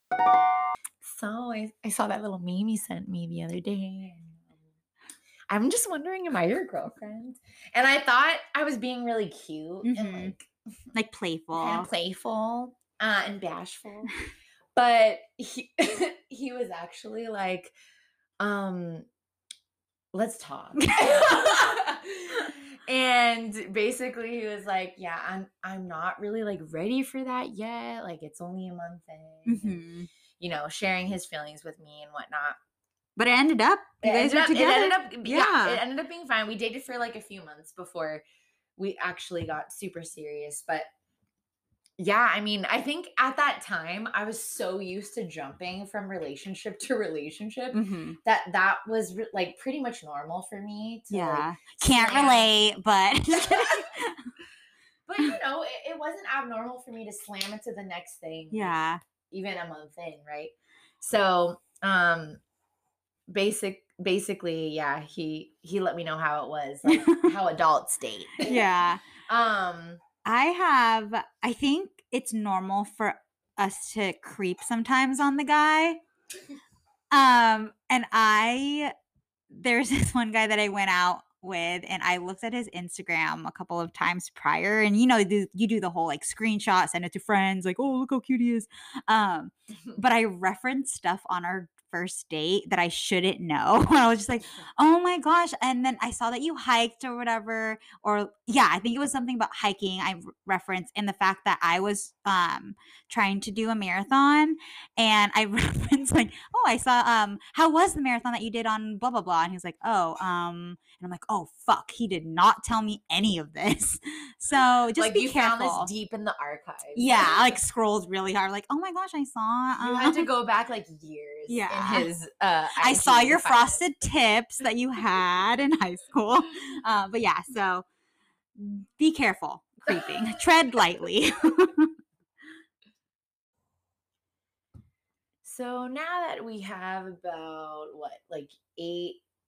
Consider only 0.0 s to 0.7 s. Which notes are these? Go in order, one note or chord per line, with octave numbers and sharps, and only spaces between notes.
F#5
A#5
D6
C6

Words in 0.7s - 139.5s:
"So I, I saw that little meme you sent me the other day." And, I'm just wondering, am I your girlfriend? And I thought I was being really cute and Mhm. like Like playful. of playful uh, and bashful. but he he was actually like, um, let's talk. and basically he was like, Yeah, I'm I'm not really like ready for that yet. Like it's only a month in. Mhm. You know, sharing his feelings with me and whatnot. But it ended up. You It guys ended are up- together. It ended up, yeah. Yeah. it ended up being fine. We dated for like a few months before we actually got super serious. But yeah, I mean, I think at that time I was so used to jumping from relationship to relationship Mhm. that that was re- like pretty much normal for me. To, like, Yeah. Can't slam- relate, but But you know, it, it wasn't abnormal for me to slam into the next thing. like, yeah. even a month in, right? So, um basic basically, yeah, he he let me know how it was, like how adults date. Yeah. Um I have, I think it's normal for us to creep sometimes on the guy. Um, and I, there's this one guy that I went out with, and I looked at his Instagram a couple of times prior, and you know, you you do the whole like screenshot, send it to friends, like, oh, look how cute he is. Um, but I referenced stuff on our first date that I shouldn't know. I was just like, oh my gosh. And then I saw that you hiked or whatever. Or yeah, I think it was something about hiking I referenced and the fact that I was um trying to do a marathon. And I referenced like, oh, I saw um how was the marathon that you did on blah blah blah. And he was like, oh, um, and I'm like, oh fuck, he did not tell me any of this. So just like be you careful. found this deep in the archives. yeah, I, like scrolled really hard, like, oh my gosh, I saw you um, had to go back like years Yeah. In his uh I saw your frosted tips that you had in high school. Uh, but yeah, so be careful creeping. Tread lightly. So now that we have about what, like eight,